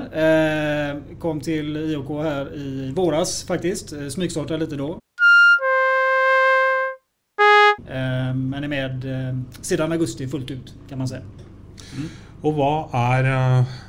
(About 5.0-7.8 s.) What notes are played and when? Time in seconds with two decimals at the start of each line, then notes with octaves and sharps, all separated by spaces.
5.20 F6
5.61 C5
7.39 G#4